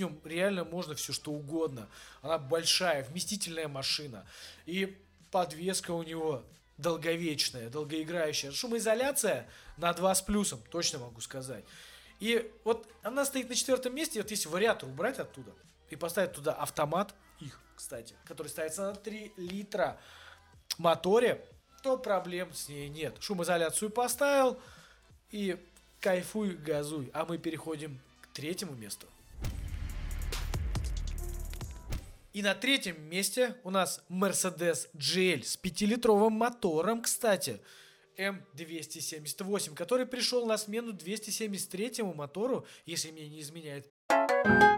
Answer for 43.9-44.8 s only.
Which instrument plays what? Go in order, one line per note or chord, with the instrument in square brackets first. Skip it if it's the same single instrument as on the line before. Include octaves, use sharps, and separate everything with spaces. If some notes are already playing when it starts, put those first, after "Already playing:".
[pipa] C#4 F4 A4 [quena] E5
[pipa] B3 [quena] C#5
[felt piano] B1 G#3 [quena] G6
[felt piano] G#4 [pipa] G#5